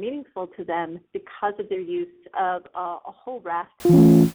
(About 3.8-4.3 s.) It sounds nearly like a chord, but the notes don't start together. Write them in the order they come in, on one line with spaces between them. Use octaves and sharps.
F4 E3 C#4 A3